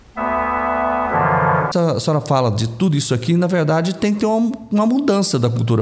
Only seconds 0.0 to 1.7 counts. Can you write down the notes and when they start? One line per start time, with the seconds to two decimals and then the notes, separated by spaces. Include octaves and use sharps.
0.16 D2 B3 E5
1.11 F#2 B2 D3 E3 F3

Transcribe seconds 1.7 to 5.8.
a senhora fala de tudo isso aqui, na verdade tem que ter uma, uma mudança da cultura